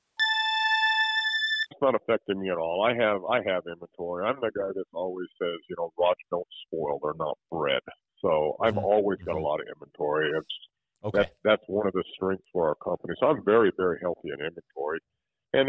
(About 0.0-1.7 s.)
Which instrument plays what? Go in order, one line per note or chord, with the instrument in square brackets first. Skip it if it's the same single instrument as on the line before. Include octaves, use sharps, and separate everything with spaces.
[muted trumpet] A5 [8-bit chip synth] A6